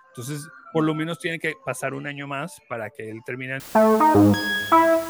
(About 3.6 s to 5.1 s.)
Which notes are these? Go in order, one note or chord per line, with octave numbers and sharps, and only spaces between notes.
A3
D#4
G#2
G#6
E4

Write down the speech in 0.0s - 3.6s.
Entonces, por lo menos tiene que pasar un año más para que él termine la